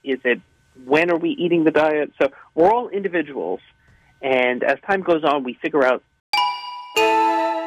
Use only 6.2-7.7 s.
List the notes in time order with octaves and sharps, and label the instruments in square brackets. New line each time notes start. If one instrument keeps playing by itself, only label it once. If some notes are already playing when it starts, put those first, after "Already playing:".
[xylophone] G#5 B5
[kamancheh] E4 E5 [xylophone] A4 D#7 [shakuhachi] A5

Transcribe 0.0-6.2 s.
Is it when are we eating the diet? So, we're all individuals, and as time goes on, we figure out